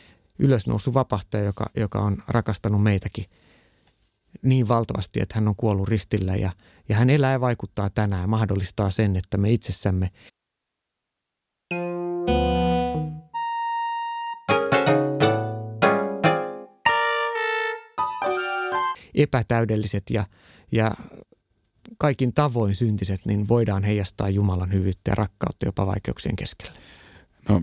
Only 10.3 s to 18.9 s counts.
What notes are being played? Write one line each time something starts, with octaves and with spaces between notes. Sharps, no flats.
F3 D#7
D2 B3
D#3
A#5
C#4 G#4 A#4 G#5
C#4 F#4 A4 C5 C#5
C#3 D#4 F#5
A2 B3 A4 D5 F#5
G3 G#3 B3 C#4 F4 G#4
C4 F4 G#4 D5
A#4 D5 A#5
A4
A5 B5 D#6
F#4 D5 G5
F6
A5 C6 G6